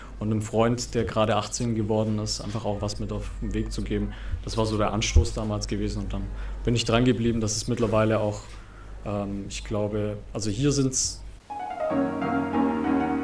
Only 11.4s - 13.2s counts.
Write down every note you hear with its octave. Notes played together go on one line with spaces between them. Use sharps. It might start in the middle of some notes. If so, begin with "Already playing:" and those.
G#5
F#5
F5
D#5
F#2 D#3 A#3 C#4 C#5
F#2 D#3 A#3 C#4 F5
D#2 D#3 A#3 C#4 G#5
D#2 D#3 A#3 C#4 F#5
F#5